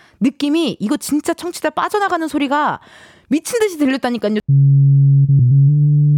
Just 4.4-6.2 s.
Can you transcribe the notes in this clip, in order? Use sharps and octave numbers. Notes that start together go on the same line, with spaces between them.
C#3
C#3
B2
C#3
D3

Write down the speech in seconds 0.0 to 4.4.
느낌이 이거 진짜 청취자 빠져나가는 소리가 미친 듯이 들렸다니까요.